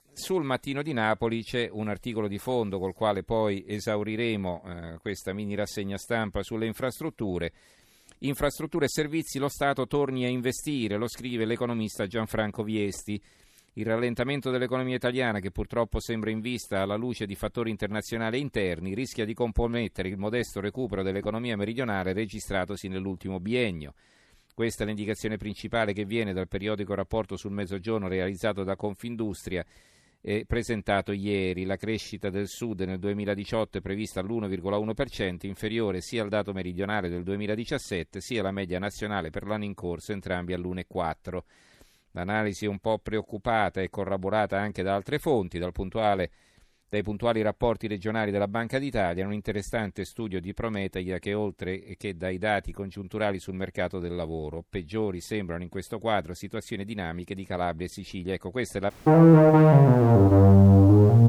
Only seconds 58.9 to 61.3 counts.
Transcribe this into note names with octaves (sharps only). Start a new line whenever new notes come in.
D#3
E3
D#3
D#3
C#3
B2
A#2
G2
G2
G#2
A#2